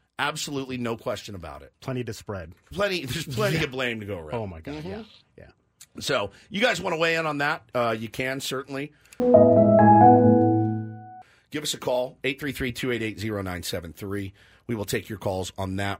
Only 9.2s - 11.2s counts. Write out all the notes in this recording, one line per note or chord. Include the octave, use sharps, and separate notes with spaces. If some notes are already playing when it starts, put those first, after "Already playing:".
Already playing: B3
A2 D#5
G#3 E5
A2 G#5
B3 F#5
A2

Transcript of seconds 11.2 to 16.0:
Give us a call, 833-288-0973. We will take your calls on that.